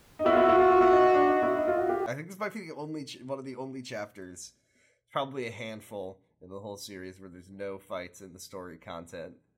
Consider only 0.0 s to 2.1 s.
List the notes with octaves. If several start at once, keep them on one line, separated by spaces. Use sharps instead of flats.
D#4
E4 F#4
F4
E4
E4
F4
F4
E4
D#4
D4
D#4
E4
D#4
F4
F#4
G4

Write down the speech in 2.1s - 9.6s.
I think this might be the only ch- one of the only chapters. Probably a handful in the whole series where there's no fights in the story content.